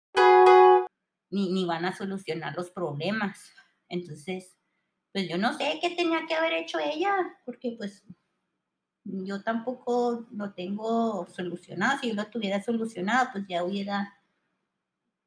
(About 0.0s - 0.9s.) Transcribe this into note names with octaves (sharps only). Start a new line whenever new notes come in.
F#4 G#4 B4
G#4 B4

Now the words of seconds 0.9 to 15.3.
ni, ni van a solucionar los problemas. Entonces, pues yo no sé qué tenía que haber hecho ella, porque pues yo tampoco lo tengo solucionado. Si yo lo tuviera solucionado, pues ya hubiera